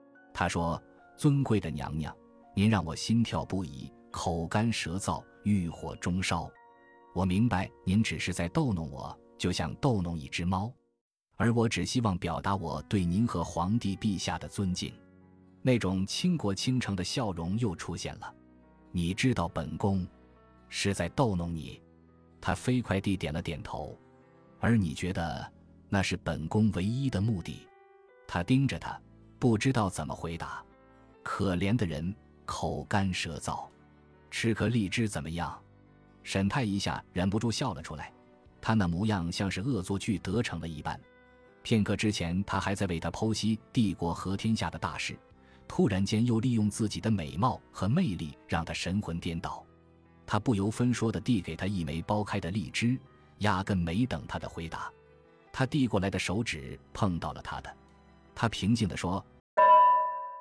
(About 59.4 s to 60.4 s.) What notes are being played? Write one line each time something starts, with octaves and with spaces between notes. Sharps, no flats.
C#5 D#5 B5